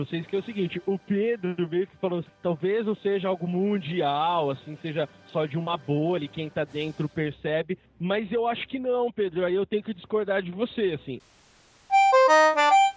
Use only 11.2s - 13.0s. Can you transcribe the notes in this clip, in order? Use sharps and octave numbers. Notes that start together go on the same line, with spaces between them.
G5
C5
D#4
D4
G5